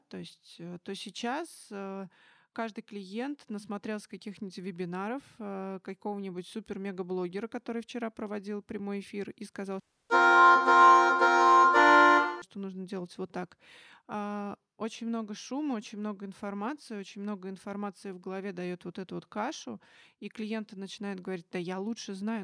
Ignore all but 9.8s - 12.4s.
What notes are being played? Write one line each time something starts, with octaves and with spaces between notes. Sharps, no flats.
C4 F4 A#4
C4 F4 A#4
C4 F4 A#4
D4 F4 A#4 D5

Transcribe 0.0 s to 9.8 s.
то есть, э, то сейчас э, каждый клиент насмотрелся каких-нибудь вебинаров э, какого-нибудь супер-мега-блогера, который вчера проводил прямой эфир и сказал,